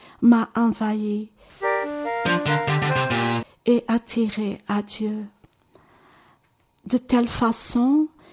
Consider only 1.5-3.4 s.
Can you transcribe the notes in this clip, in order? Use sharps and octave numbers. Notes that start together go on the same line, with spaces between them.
G4 A#4 D5
D4
A#4 F5
F3 D4
D3 A#4 F5
D3 G4
D3
C5 G5
C3
A#2 G4